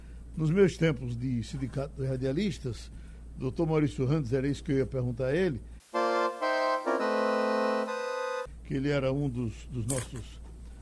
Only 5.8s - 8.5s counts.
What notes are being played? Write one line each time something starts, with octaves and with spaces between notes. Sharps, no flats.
A#3 F4 C5 D5 A5 C6
D#4 C5 E5 G5 C6
C4 C#4 E4 F4 A#4 D5
A3 C4 B4 D#5 E6
B4 C5 A5 D#6